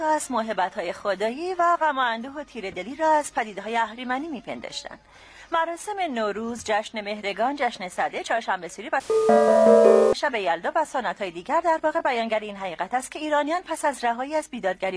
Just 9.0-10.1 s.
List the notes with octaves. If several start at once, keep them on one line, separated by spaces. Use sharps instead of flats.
A4
A3 D5 F5
A3 C5 E5
A3 A#4 D5
G4 A4 C5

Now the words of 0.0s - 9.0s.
از محبت های خدایی و غم و اندوه و تیره دلی را از پدیده های اهریمنی میپنداشتند. مراسم نوروز، جشن مهرگان، جشن صده، چهارشنبه سوری و